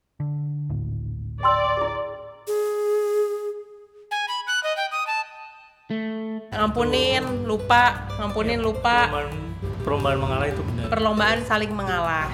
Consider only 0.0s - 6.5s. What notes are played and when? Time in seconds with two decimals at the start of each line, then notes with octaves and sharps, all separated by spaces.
0.20 D3
0.70 G#1 D2 A2
1.43 D5 G5 C6 E6
1.77 E4 G#4
2.47 G#4
4.11 G#5
4.28 B5
4.47 F#6
4.64 D#5
4.77 G5
4.92 D#6
5.07 A5
5.91 A3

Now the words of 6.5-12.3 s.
Ngampunin, lupa, ngampunin, lupa. Perlombaan, perlombaan mengalah itu benar. Perlombaan saling mengalah.